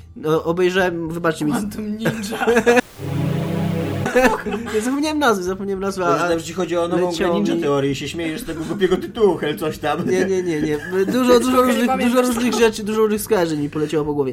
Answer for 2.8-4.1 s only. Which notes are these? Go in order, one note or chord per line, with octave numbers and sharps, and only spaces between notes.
G2 C#3 E3